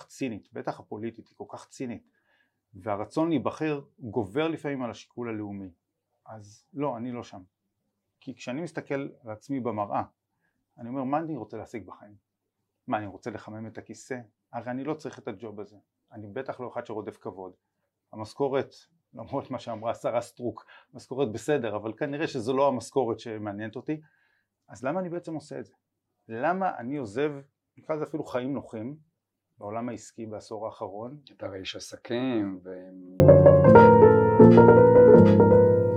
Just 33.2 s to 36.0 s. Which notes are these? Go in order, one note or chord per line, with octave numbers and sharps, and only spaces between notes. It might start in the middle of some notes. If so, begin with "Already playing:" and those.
Already playing: F#2 D3 F3 C5
C#5
C#5
A2 F3 C5
A#4
B4
A4
A#2 F3 A4
A#4
A#4
B4
B4
A4
G#2 F3 A#4
A#4
B4